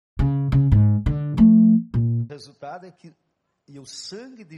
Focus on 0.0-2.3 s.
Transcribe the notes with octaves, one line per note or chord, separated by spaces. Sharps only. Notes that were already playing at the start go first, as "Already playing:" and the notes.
C#3
C#3
G#2
D3
F3 A3
A#2